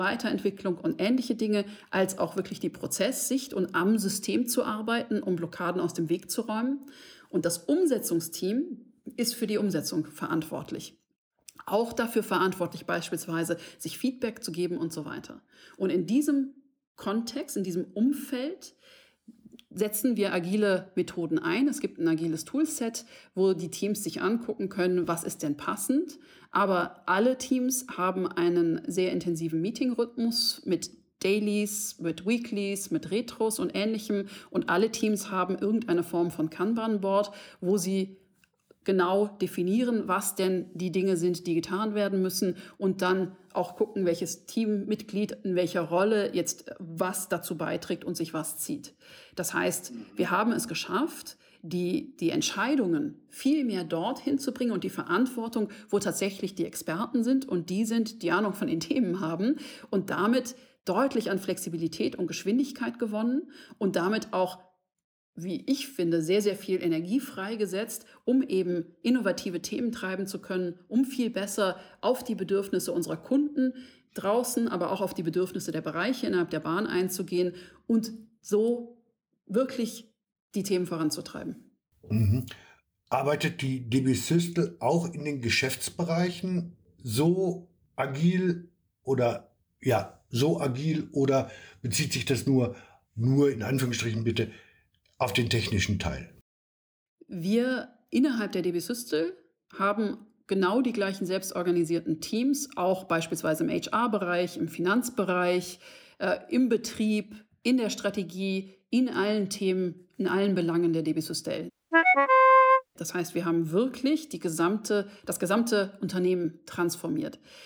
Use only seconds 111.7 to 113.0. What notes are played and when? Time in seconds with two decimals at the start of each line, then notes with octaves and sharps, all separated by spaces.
111.92 E4
112.04 F#5
112.16 C#4
112.27 C5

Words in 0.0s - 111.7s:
Weiterentwicklung und ähnliche Dinge, als auch wirklich die Prozesssicht und am System zu arbeiten, um Blockaden aus dem Weg zu räumen. Und das Umsetzungsteam ist für die Umsetzung verantwortlich. Auch dafür verantwortlich beispielsweise, sich Feedback zu geben und so weiter. Und in diesem Kontext, in diesem Umfeld setzen wir agile Methoden ein. Es gibt ein agiles Toolset, wo die Teams sich angucken können, was ist denn passend. Aber alle Teams haben einen sehr intensiven Meeting-Rhythmus mit Dailies, mit Weeklies, mit Retros und ähnlichem. Und alle Teams haben irgendeine Form von Kanban-Board, wo sie genau definieren, was denn die Dinge sind, die getan werden müssen und dann auch gucken, welches Teammitglied in welcher Rolle jetzt was dazu beiträgt und sich was zieht. Das heißt, wir haben es geschafft, die, die Entscheidungen viel mehr dorthin zu bringen und die Verantwortung, wo tatsächlich die Experten sind und die sind, die Ahnung von den Themen haben und damit deutlich an Flexibilität und Geschwindigkeit gewonnen und damit auch wie ich finde, sehr, sehr viel Energie freigesetzt, um eben innovative Themen treiben zu können, um viel besser auf die Bedürfnisse unserer Kunden draußen, aber auch auf die Bedürfnisse der Bereiche innerhalb der Bahn einzugehen und so wirklich die Themen voranzutreiben. Mhm. Arbeitet die DB Systel auch in den Geschäftsbereichen so agil oder ja, so agil oder bezieht sich das nur, nur in Anführungsstrichen bitte, auf den technischen Teil? Wir innerhalb der DB Systel haben genau die gleichen selbstorganisierten Teams, auch beispielsweise im HR-Bereich, im Finanzbereich, äh, im Betrieb, in der Strategie, in allen Themen, in allen Belangen der DB Systel.